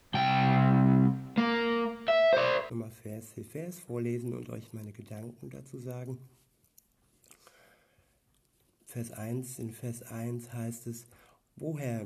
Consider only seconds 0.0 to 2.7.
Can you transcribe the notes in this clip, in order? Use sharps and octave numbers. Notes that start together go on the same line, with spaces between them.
C2 G5
A#3
E5
C5 D5